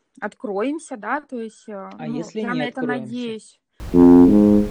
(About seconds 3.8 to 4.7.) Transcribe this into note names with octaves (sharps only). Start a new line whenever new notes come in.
F2
G#2